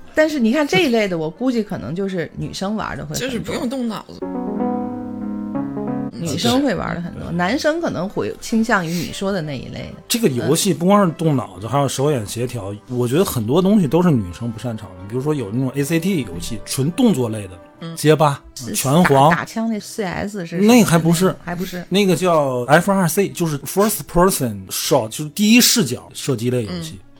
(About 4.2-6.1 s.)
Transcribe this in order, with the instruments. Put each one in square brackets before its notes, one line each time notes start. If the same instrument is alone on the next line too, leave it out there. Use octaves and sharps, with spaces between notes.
[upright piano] F#3 [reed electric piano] C#4
[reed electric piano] B3
G#3
[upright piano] G#2 [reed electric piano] B3
[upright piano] G#2
G#2
[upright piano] C#3 [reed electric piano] C#4
[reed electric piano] G#3
[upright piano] C#3 [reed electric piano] B3